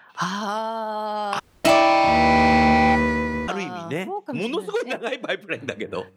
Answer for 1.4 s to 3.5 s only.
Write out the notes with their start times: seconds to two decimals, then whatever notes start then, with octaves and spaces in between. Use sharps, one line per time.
1.65 E4 D5 D#5 G5
2.08 D#2 B4